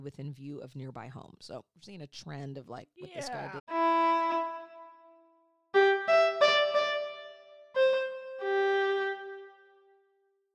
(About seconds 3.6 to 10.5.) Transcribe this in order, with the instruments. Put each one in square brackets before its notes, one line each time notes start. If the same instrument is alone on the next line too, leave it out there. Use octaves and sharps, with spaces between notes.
[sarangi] E4
G4
E5
D5
D5
C5
G4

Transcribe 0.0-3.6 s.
within view of nearby homes. So we're seeing a trend of like what this guy did.